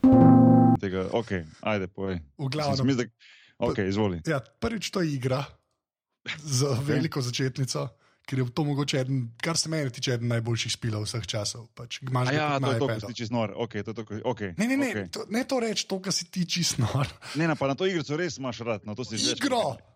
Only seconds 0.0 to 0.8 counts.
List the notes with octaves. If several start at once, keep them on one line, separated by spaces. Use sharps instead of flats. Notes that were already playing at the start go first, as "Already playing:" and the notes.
C4
A#2
E3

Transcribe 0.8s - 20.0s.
Tega. Ok, ajde, povej. V glavnem. Mislim, da- Ok, izvoli. Ja, prvič to je igra z veliko začetnico, ker je to mogoče eden, kar se meni tiče, eden najboljših spilov vseh časov. Pač, ga ja, to na je to, kar si čist nor. Ok, to to, kar- ok. Ne, ne, ne, ok. to, ne to reči, to, kar si ti čist nor. Ne, ne, pa na to igrico res imaš rad. Na to si že Igro!